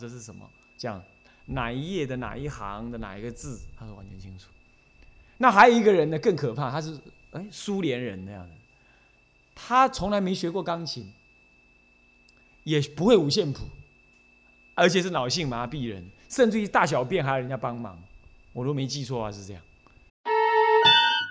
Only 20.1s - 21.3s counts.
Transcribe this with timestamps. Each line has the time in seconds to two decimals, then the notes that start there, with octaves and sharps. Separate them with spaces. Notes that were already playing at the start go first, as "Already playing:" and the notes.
20.27 A4 A#5
20.85 A5 F#6 G6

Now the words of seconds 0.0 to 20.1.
这是什么？这样哪一页的哪一行的哪一个字，他会完全清楚。那还有一个人呢，更可怕，他是哎苏联人那样的，他从来没学过钢琴。也不会五线谱，而且是脑性麻痹人，甚至于大小便还要人家帮忙，我都没记错啊，是这样。